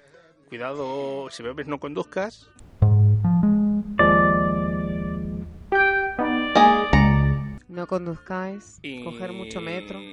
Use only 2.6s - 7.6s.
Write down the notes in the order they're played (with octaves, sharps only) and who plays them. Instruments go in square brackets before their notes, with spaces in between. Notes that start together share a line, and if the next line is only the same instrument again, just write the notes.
[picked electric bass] G#2
F3
G#3
[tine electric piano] D#2 F3 G#3 [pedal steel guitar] D5
[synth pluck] G4 G6 [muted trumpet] G5
[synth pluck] B3 D#4 [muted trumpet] D5
[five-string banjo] G#3 G#4 [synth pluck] A#3
[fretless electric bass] C#2 [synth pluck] G#3 C#7 [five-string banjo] A#5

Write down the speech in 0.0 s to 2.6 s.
Cuidado, si bebes no conduzcas.